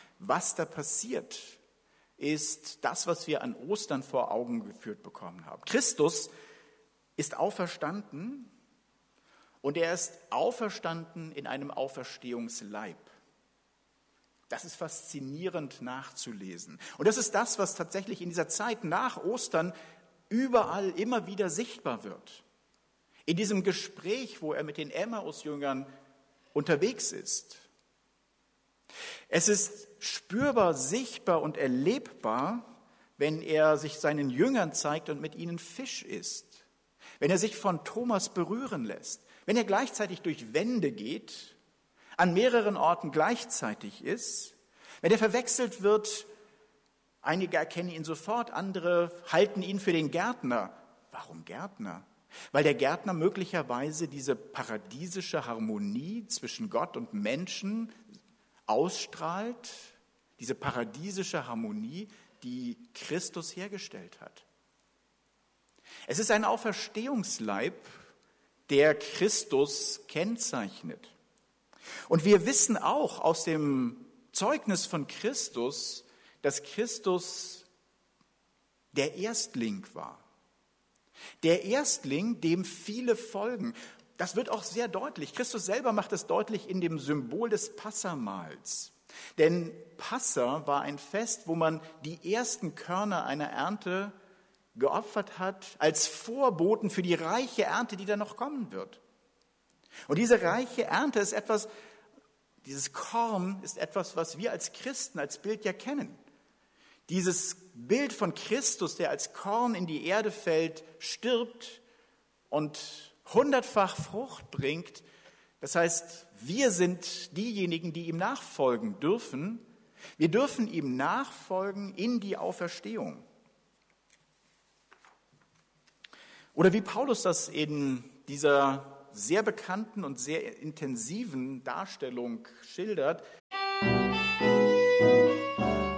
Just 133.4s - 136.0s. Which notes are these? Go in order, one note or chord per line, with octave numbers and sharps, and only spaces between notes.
G4
C2 B2 G3
A4
B2 G#3 C4 D#4 B4
A2 F#3 B3 D#4
C#5
D2 D3 G3 C#5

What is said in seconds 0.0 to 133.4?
was da passiert, ist das, was wir an Ostern vor Augen geführt bekommen haben. Christus ist auferstanden und er ist auferstanden in einem Auferstehungsleib. Das ist faszinierend nachzulesen. Und das ist das, was tatsächlich in dieser Zeit nach Ostern überall immer wieder sichtbar wird. In diesem Gespräch, wo er mit den Emmaus-Jüngern unterwegs ist. Es ist spürbar, sichtbar und erlebbar, wenn er sich seinen Jüngern zeigt und mit ihnen Fisch isst. Wenn er sich von Thomas berühren lässt. Wenn er gleichzeitig durch Wände geht an mehreren Orten gleichzeitig ist, wenn er verwechselt wird, einige erkennen ihn sofort, andere halten ihn für den Gärtner. Warum Gärtner? Weil der Gärtner möglicherweise diese paradiesische Harmonie zwischen Gott und Menschen ausstrahlt, diese paradiesische Harmonie, die Christus hergestellt hat. Es ist ein Auferstehungsleib, der Christus kennzeichnet. Und wir wissen auch aus dem Zeugnis von Christus, dass Christus der Erstling war. Der Erstling, dem viele folgen. Das wird auch sehr deutlich. Christus selber macht es deutlich in dem Symbol des Passamals. Denn Passa war ein Fest, wo man die ersten Körner einer Ernte geopfert hat, als Vorboten für die reiche Ernte, die da noch kommen wird. Und diese reiche Ernte ist etwas, dieses Korn ist etwas, was wir als Christen als Bild ja kennen. Dieses Bild von Christus, der als Korn in die Erde fällt, stirbt und hundertfach Frucht bringt. Das heißt, wir sind diejenigen, die ihm nachfolgen dürfen. Wir dürfen ihm nachfolgen in die Auferstehung. Oder wie Paulus das in dieser sehr bekannten und sehr intensiven Darstellung schildert,